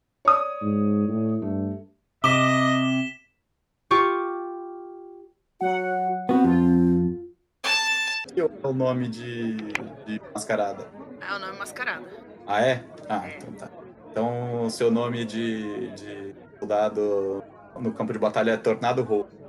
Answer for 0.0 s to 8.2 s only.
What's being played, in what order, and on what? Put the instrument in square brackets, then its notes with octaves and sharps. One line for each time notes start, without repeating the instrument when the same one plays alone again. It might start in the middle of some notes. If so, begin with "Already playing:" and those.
[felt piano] C#5 D5 D#6
[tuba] G#2
A2
[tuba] G2 [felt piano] A3
[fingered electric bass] C3 [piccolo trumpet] D#5 [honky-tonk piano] D6 [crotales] B6 E7 G7
[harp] F4 G4 C#6 D6
[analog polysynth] F#3 F#5 [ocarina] F#4
[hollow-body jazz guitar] B3 F#4 [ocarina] C4
[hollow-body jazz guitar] F2 [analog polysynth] F4
[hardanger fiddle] A5